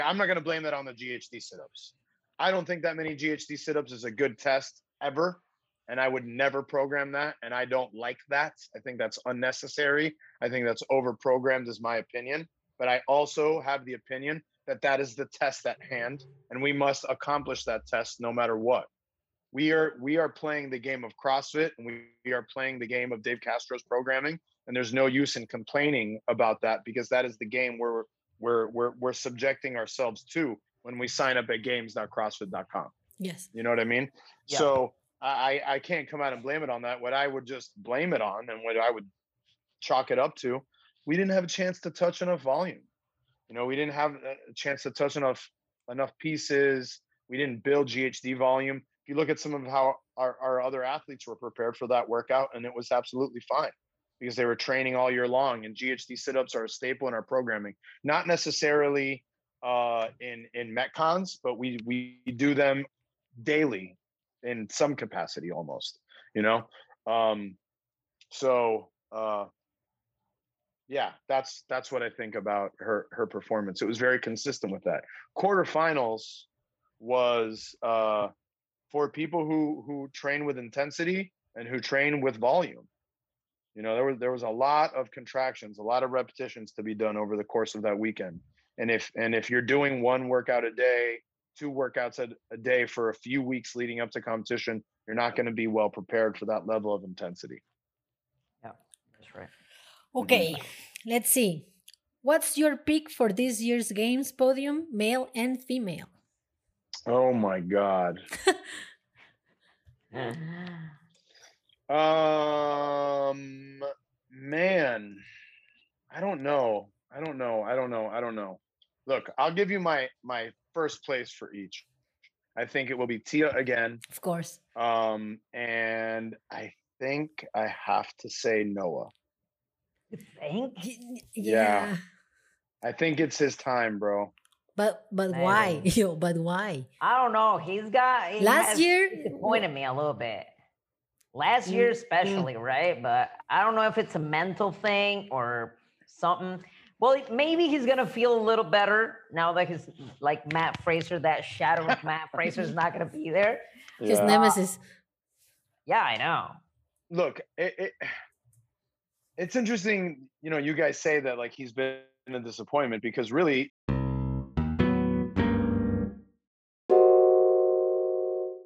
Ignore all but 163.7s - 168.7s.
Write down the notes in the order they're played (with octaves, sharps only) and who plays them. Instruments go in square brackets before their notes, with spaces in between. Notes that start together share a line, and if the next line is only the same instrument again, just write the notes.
[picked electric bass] C2
D#2
D#2 A2 F#3 B3
F#1 C#2 G2 A#3
[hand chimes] F#4 G4 A#4 C5 D#5 F#5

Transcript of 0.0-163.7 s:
I'm not going to blame that on the GHD sit-ups. I don't think that many GHD sit-ups is a good test ever, and I would never program that. And I don't like that. I think that's unnecessary. I think that's over-programmed, is my opinion. But I also have the opinion that that is the test at hand, and we must accomplish that test no matter what. We are we are playing the game of CrossFit, and we, we are playing the game of Dave Castro's programming, and there's no use in complaining about that because that is the game where we're we're we're subjecting ourselves to when we sign up at games.crossfit.com. Yes. You know what I mean? Yeah. So I I can't come out and blame it on that. What I would just blame it on and what I would chalk it up to, we didn't have a chance to touch enough volume. You know, we didn't have a chance to touch enough enough pieces. We didn't build GHD volume. If you look at some of how our, our other athletes were prepared for that workout, and it was absolutely fine because they were training all year long. And GHD sit-ups are a staple in our programming, not necessarily uh, in in metcons, but we we do them daily in some capacity almost. You know, um, so uh, yeah, that's that's what I think about her her performance. It was very consistent with that. Quarterfinals was uh, for people who who train with intensity and who train with volume. You know, there was there was a lot of contractions, a lot of repetitions to be done over the course of that weekend. And if and if you're doing one workout a day, two workouts a, a day for a few weeks leading up to competition, you're not going to be well prepared for that level of intensity. Yeah, that's right. Okay, let's see. What's your pick for this year's games podium, male and female? Oh my god. Um, man, I don't know. I don't know. I don't know. I don't know. Look, I'll give you my my first place for each. I think it will be Tia again. Of course. Um, and I think I have to say Noah. You think? Y- Yeah. I think it's his time, bro. But but why? Maybe. Yo, but why? I don't know. He's got he Last has year- disappointed me a little bit. Last year, especially, right? But I don't know if it's a mental thing or something. Well, maybe he's gonna feel a little better now that he's like Mat Fraser. That shadow of Mat Fraser is not gonna be there. His nemesis. Yeah, I know. Look, it, it it's interesting, you know, you guys say that like he's been a disappointment because really